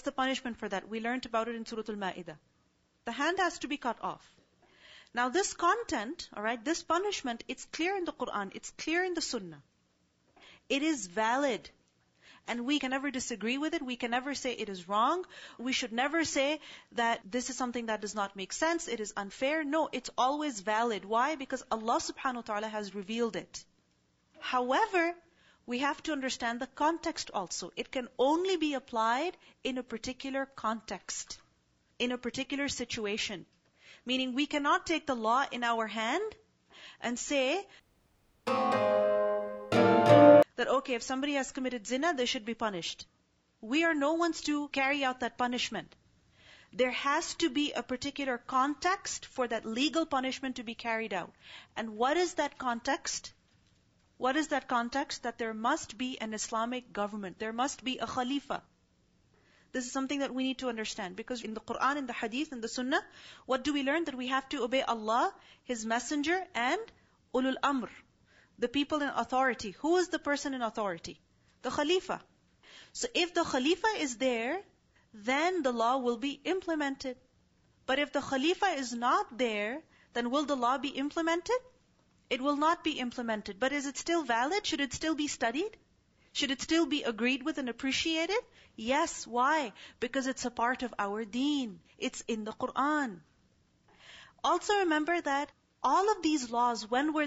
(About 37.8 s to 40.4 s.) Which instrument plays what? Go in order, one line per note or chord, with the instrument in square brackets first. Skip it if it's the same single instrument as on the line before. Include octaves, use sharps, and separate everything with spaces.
[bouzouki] A2 B3 C4
G#3 C5
[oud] G3 A#3 E4 [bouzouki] F4 A4
[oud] D#3 F3 D4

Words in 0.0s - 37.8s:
the punishment for that? We learned about it in Surah Al-Ma'idah. The hand has to be cut off. Now this content, alright, this punishment, it's clear in the Quran, it's clear in the Sunnah. It is valid. And we can never disagree with it. We can never say it is wrong. We should never say that this is something that does not make sense. It is unfair. No, it's always valid. Why? Because Allah subhanahu wa ta'ala has revealed it. However, we have to understand the context also. It can only be applied in a particular context, in a particular situation. Meaning we cannot take the law in our hand and say